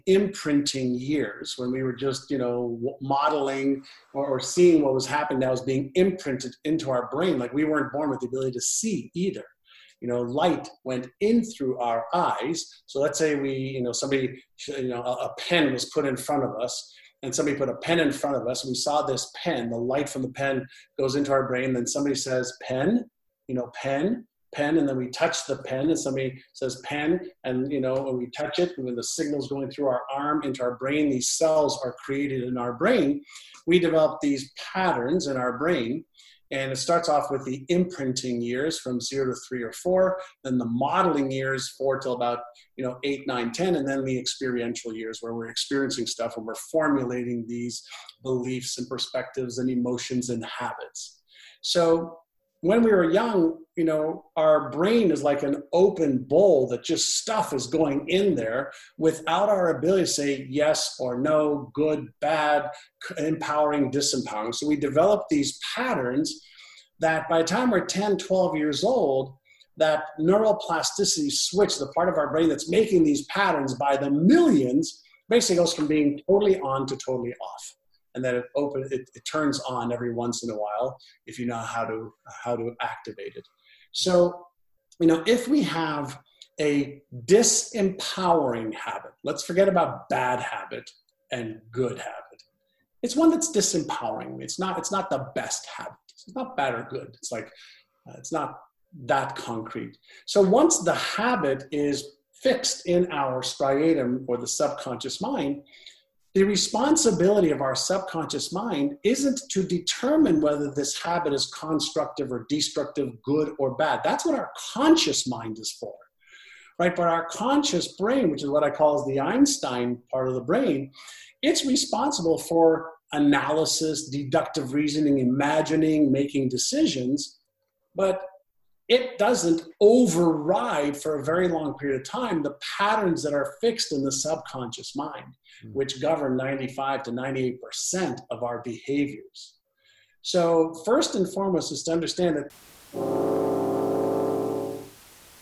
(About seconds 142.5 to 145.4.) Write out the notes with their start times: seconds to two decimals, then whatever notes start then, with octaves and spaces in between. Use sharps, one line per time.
142.95 A2 D3 F3 C#4 F4 G4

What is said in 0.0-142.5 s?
imprinting years, when we were just you know modeling or, or seeing what was happening that was being imprinted into our brain, like we weren't born with the ability to see either you know, light went in through our eyes. So let's say we, you know, somebody, you know, a, a pen was put in front of us and somebody put a pen in front of us and we saw this pen, the light from the pen goes into our brain. Then somebody says, pen, you know, pen, pen, and then we touch the pen and somebody says pen, and you know, when we touch it, when the signal's going through our arm into our brain, these cells are created in our brain. We develop these patterns in our brain And it starts off with the imprinting years from zero to three or four, then the modeling years, four till about you know eight, nine, ten, and then the experiential years where we're experiencing stuff and we're formulating these beliefs and perspectives and emotions and habits. So when we were young, you know, our brain is like an open bowl that just stuff is going in there without our ability to say yes or no, good, bad, empowering, disempowering. So we develop these patterns that by the time we're 10, 12 years old, that neural plasticity switch, the part of our brain that's making these patterns by the millions, basically goes from being totally on to totally off and then it open it, it turns on every once in a while if you know how to how to activate it. So you know if we have a disempowering habit let's forget about bad habit and good habit. It's one that's disempowering. It's not it's not the best habit. It's not bad or good. It's like uh, it's not that concrete. So once the habit is fixed in our striatum or the subconscious mind the responsibility of our subconscious mind isn't to determine whether this habit is constructive or destructive, good or bad. That's what our conscious mind is for, right? But our conscious brain, which is what I call the Einstein part of the brain, it's responsible for analysis, deductive reasoning, imagining, making decisions. But it doesn't override for a very long period of time the patterns that are fixed in the subconscious mind, mm-hmm. which govern 95 to 98% of our behaviors. So, first and foremost is to understand that